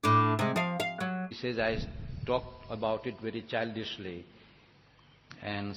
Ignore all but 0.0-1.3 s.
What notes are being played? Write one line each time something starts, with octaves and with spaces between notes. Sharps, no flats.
A2 D4
C3 G#3
F3 F5
F5
F#3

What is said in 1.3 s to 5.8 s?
says, I talked about it very childishly, and